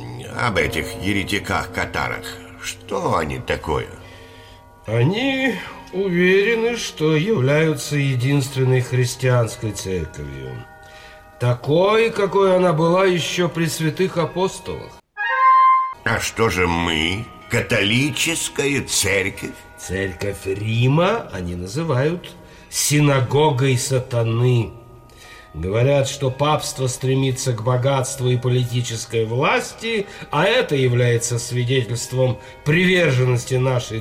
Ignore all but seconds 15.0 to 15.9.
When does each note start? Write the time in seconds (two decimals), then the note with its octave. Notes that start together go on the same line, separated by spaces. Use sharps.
15.17 G#5
15.23 A#5
15.29 C5
15.35 C6